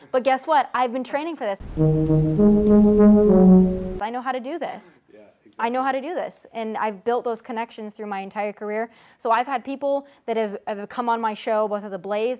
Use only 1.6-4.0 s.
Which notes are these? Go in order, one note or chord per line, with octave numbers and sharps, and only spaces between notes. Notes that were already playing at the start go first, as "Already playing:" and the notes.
D#3
D#3
G#3
G#3
G#3
F#3